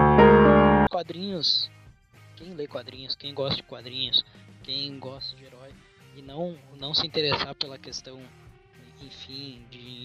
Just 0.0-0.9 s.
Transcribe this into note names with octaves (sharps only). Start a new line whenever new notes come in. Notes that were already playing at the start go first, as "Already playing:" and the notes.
Already playing: D2
G#3 A#4
D4